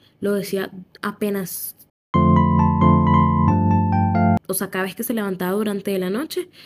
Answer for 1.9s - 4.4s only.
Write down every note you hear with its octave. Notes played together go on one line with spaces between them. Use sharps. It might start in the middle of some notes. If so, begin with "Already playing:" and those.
F2 D3 F3 A3 C6
B5
A5
F2 D3 F3 A3 C6
B5
C6
G2 F3 A3 A5
A5
G5
F3 A3 F5